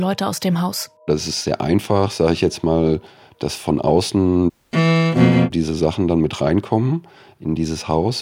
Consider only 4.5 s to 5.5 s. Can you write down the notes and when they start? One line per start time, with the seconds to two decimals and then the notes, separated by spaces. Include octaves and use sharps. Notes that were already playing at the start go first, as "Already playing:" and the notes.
4.73 E3
5.16 F2 B2 A#3